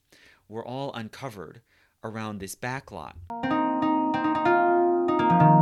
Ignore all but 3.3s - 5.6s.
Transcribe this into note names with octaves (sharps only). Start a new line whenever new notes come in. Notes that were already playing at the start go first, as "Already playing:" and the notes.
Already playing: A#3
C4
D#4
D#4
C4
D#4
D#4
F4
D#4
A#3
F3
D#3